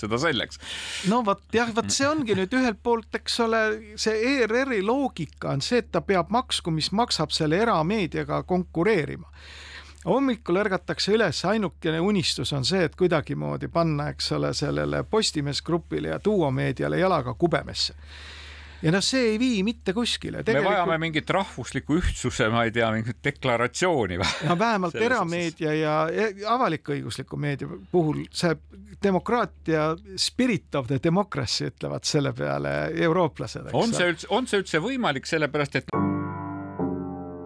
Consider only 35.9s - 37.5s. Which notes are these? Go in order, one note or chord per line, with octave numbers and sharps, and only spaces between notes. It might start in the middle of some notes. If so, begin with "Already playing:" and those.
G2 D3 F3 C#6
F2 C#3 F#3